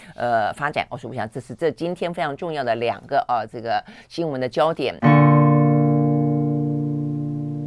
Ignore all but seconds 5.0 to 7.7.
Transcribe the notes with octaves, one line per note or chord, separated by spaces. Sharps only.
A#2 D3 C#6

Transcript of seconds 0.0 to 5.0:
呃发展。我说，我想这是这今天非常重要的两个啊这个新闻的焦点。